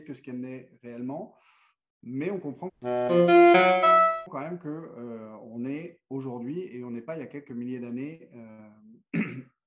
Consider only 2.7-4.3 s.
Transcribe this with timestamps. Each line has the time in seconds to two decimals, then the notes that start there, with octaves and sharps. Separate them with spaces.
2.84 B2
3.09 F3
3.28 F4
3.54 F#3
3.83 E5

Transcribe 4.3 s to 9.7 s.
quand même qu'on euh, est aujourd'hui et on n'est pas il y a quelques milliers d'années euh,